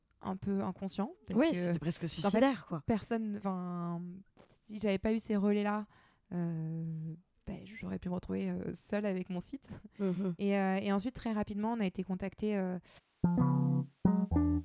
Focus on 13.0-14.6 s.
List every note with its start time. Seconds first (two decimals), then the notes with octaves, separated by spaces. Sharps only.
13.24 F3
13.38 C#3 F3 B3
14.05 F#3 G#3
14.31 E2 D4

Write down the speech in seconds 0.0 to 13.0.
un peu inconscient. parce Oui, c'est presque suicidaire, quoi. personne. Enfin, si j'avais pas eu ces relais-là, euh, ben, j'aurais pu me retrouver euh, seule avec mon site. Mhm. Et, euh, et ensuite, très rapidement, on a été contacté euh,